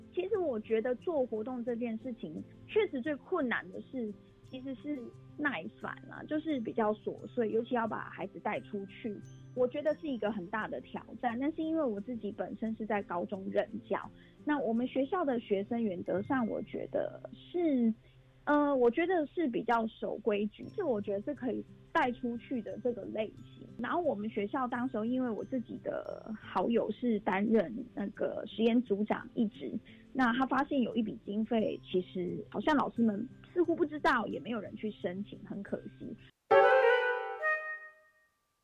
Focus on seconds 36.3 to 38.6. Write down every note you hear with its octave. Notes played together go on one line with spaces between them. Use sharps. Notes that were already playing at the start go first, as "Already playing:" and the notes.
G4 A4 C#5
B4
C5
A#4
B4
D#5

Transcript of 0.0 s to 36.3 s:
其实我觉得做活动这件事情，确实最困难的是，其实是耐烦啊，就是比较琐碎，尤其要把孩子带出去，我觉得是一个很大的挑战。但是因为我自己本身是在高中任教，那我们学校的学生原则上，我觉得是。呃，我觉得是比较守规矩，是我觉得是可以带出去的这个类型。然后我们学校当时候，因为我自己的好友是担任那个实验组长一职，那他发现有一笔经费，其实好像老师们似乎不知道，也没有人去申请，很可惜，